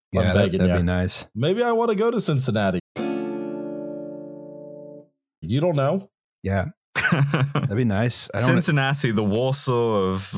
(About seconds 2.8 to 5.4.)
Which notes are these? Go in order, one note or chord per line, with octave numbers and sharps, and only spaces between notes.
D3 F3 A3 C#4 D4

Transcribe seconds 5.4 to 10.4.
You don't know. Yeah, that'd be nice. I don't. Cincinnati, the Warsaw of